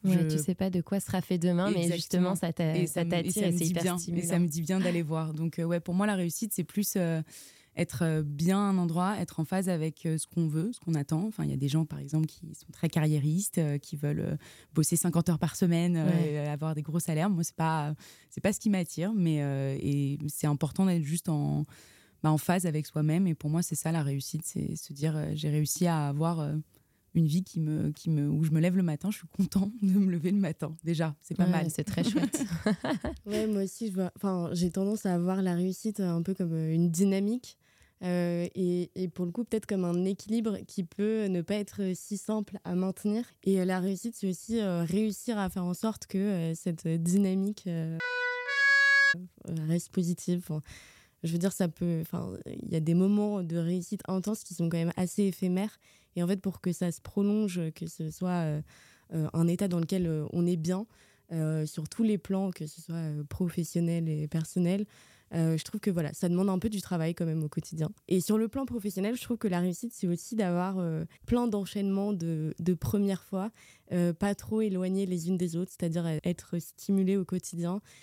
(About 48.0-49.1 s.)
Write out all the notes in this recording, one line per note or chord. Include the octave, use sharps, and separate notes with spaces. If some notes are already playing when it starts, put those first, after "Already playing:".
Already playing: B4
C#5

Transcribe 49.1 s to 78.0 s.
reste positive. je veux dire, ça peut. Enfin, il y a des moments de réussite intense qui sont quand même assez éphémères. Et en fait, pour que ça se prolonge, que ce soit un état dans lequel on est bien, sur tous les plans, que ce soit professionnel et personnel, euh, je trouve que voilà, ça demande un peu du travail quand même au quotidien. Et sur le plan professionnel, je trouve que la réussite, c'est aussi d'avoir euh, plein d'enchaînements de, de premières fois, euh, pas trop éloignées les unes des autres, c'est-à-dire être stimulé au quotidien